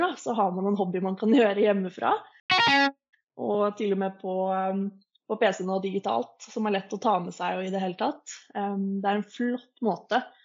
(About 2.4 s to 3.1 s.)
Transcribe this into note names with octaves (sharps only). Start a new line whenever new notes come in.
F#4
A#4
C#4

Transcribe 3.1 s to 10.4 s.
Og til og med på, um, på PC-en og digitalt, som er lett å ta med seg og i det hele tatt. Um, det er en flott måte